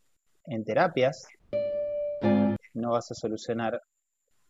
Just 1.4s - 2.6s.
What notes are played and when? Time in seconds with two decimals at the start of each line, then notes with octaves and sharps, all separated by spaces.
1.53 D5
2.21 D2 G#2 C4 F4 D5 G#5